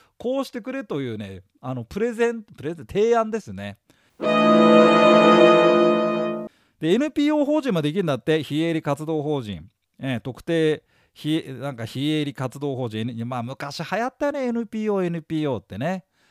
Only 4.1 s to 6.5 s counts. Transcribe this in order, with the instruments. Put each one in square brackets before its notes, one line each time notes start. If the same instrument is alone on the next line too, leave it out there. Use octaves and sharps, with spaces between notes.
[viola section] E3 F3 A3 D4 F4 D#5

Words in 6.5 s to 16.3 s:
で NPO 法人もできるんだって。非営利活動法人、えー、特定非なんか非営利活動法人まあ昔流行ったね NPO NPO ってね。